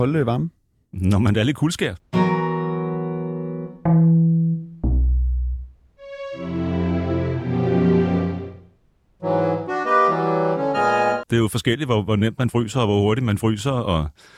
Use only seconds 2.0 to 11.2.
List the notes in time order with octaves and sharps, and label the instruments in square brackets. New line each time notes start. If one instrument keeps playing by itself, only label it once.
[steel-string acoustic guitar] E3 F#3 B3 A#4
[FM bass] E3
B1
[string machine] C#5
F2 C3 E4
F#2 B2 F3 G4
[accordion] G#2 E3 F#3
D4 F#4
A#3 G4 B4 D#5
E3 F#3 G3
D3 C#4
A#2 G#3 B3 D#5 G#5 F6